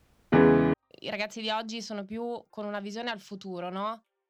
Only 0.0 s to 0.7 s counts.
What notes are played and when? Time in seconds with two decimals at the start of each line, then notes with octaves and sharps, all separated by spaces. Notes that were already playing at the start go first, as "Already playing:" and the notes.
0.32 E2 C#3 E3 G#3 B3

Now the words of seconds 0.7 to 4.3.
i ragazzi di oggi sono più con una visione al futuro, no?